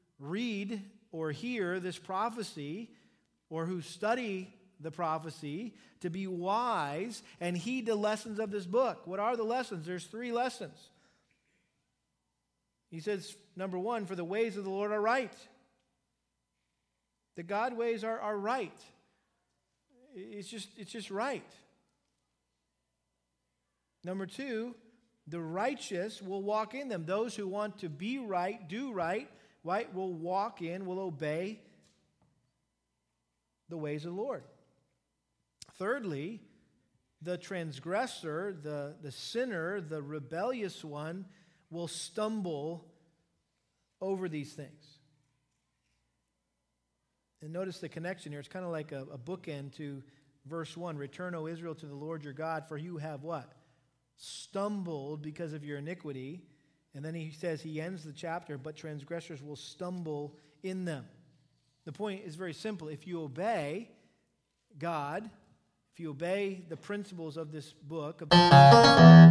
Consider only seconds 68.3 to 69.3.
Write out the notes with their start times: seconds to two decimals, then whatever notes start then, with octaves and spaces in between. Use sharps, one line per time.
68.32 F3
68.51 C#3
68.72 A#3
68.84 C#4
68.97 E2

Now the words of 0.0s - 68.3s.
read or hear this prophecy or who study the prophecy to be wise and heed the lessons of this book. What are the lessons? There's three lessons. He says, number one, for the ways of the Lord are right. The God ways are, are right. It's just, it's just right. Number two, the righteous will walk in them. Those who want to be right, do right, right, will walk in, will obey the ways of the Lord. Thirdly, the transgressor, the, the sinner, the rebellious one will stumble over these things. And notice the connection here. It's kind of like a, a bookend to verse 1 Return, O Israel, to the Lord your God, for you have what? Stumbled because of your iniquity. And then he says, he ends the chapter, but transgressors will stumble in them. The point is very simple. If you obey God, if you obey the principles of this book, of